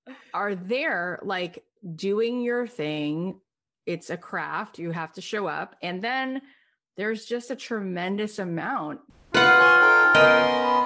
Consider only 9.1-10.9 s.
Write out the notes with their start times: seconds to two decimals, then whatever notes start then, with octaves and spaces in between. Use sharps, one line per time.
9.34 F4 B4 F#5
9.60 C#5 G#5 C6
9.81 D#4 A4 G5
10.14 B3 C#4 A#4 D#5 G5 C6
10.61 B5